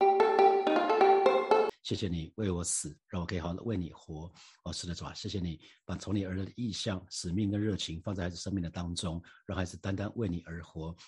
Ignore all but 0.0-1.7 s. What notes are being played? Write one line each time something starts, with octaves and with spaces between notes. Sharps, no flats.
G4
A4
G4
D#4
F4
A4
G4
C5
A4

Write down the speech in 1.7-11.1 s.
谢谢你为我死，让我可以好的为你活。哦，是的，主啊，谢谢你把从你而来的意向、使命跟热情放在孩子生命的当中，让孩子单单为你而活。